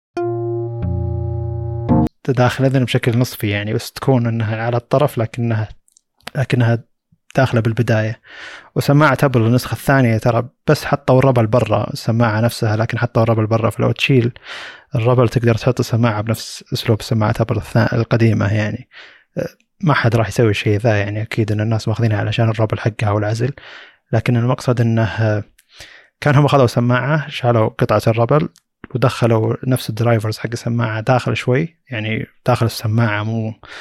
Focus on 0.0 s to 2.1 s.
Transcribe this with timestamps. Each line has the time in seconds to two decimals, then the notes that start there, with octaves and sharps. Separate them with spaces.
0.17 A#2 F4
0.82 F2
1.89 D#2 C3 F3